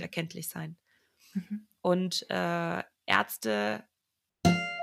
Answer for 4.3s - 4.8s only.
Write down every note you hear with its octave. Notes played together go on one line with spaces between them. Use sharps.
F5